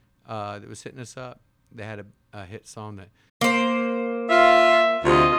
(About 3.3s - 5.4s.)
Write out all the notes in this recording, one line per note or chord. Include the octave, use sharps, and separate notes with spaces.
A#3 C5
F4 E5
D2 C3 F4 D#5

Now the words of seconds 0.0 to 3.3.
uh, that was hitting us up. They had a, a hit song that